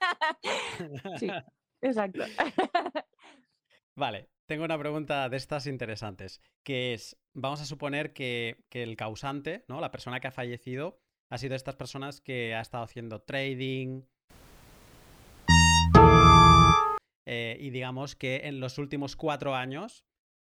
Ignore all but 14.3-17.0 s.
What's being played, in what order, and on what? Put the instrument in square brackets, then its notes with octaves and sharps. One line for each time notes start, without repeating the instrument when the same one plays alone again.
[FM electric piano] E2 [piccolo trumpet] A#5
[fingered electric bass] A#1 D#2 E3 [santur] G#4 A4 [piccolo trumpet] D6